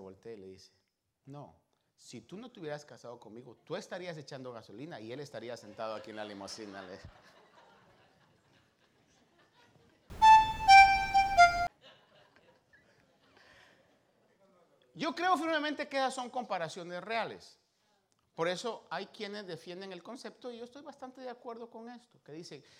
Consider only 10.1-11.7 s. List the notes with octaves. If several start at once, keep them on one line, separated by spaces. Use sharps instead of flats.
A5
G5
G5
F5